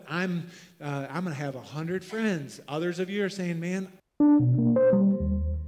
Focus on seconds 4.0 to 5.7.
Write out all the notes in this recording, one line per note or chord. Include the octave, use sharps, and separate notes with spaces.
D4
B2
A#3
C5
G3
D#2